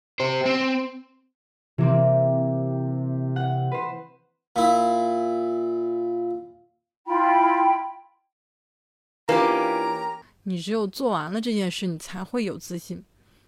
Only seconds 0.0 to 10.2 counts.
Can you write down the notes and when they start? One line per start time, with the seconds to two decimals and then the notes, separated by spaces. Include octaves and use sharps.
0.20 G4 C5
0.46 C4
1.78 C3 E3 A#3 C4
3.36 F#5
3.72 B4 C5
4.56 A#2 E4
7.07 E4 F4 G5 B5
9.29 E3 A#3 C#4 D4 F4 G4 A#5